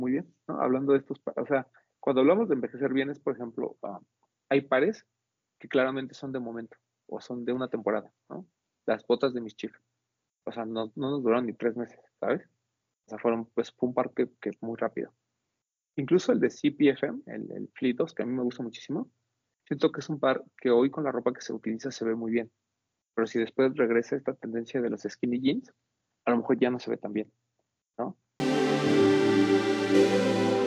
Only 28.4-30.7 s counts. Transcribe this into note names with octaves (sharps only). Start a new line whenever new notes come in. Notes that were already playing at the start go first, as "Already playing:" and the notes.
Already playing: D3 A3 C4 G4
A2 G3 D4
A2 G3 C4 B4